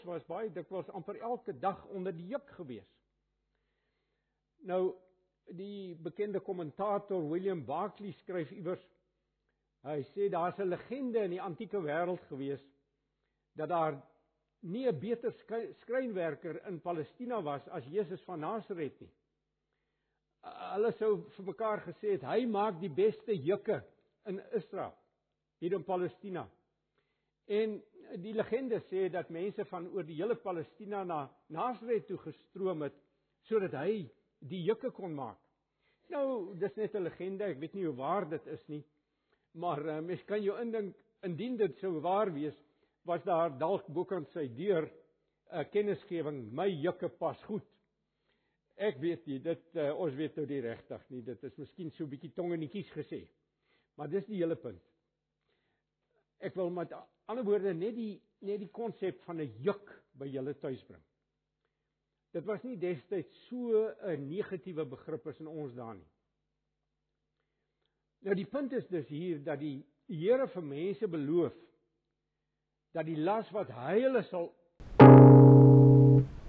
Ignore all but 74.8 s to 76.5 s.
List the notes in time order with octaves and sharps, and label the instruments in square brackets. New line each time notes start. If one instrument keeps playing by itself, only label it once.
[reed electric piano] C3 D4 G#4 A#4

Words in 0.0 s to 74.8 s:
was baie dikwels amper elke dag onder die juk gewees. Nou die bekende kommentator William Barclay skryf iewers hy sê daar's 'n legende in die antieke wêreld gewees dat daar nie 'n beter skrynwerker in Palestina was as Jesus van Nasaret nie. Hulle sou vir mekaar gesê het hy maak die beste jukke in Israel hier in Palestina. En die legende sê dat mense van oor die hele Palestina na Nasaret toe gestroom het sodat hy die jukke kon maak. Nou, dis net 'n legende, ek weet nie hoe waar dit is nie. Maar uh, mens kan jou indink indien dit sou waar wees, was daar dalk bokant sy deur 'n uh, kennisgewing my jukke pas goed. Ek weet nie dit uh, ons weet nou die regtig nie dit is miskien so 'n bietjie tongenetjies gesê. Maar dis die hele punt. Ek wil met ander woorde net die net die konsep van 'n juk by julle tuis bring. Dit was nie destyds so 'n negatiewe begrip as in ons daar nie. Nou die punt is dus hier dat die Here vir mense beloof dat die las wat hy hulle sal